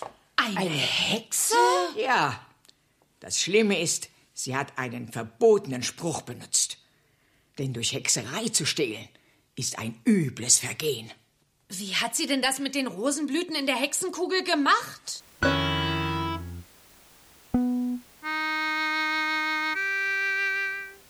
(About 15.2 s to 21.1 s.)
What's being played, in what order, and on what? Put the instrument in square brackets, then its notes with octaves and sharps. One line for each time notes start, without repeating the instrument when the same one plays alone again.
[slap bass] F2 [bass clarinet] D#3 [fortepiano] C#4 F#6 [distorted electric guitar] E4
[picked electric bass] B3
[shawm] D#4
G4